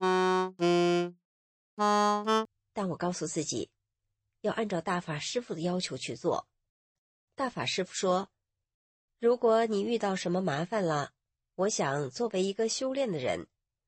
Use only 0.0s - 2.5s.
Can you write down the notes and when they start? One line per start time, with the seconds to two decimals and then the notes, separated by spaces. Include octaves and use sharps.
0.01 F#3
0.61 F3
1.79 G#3
2.27 A3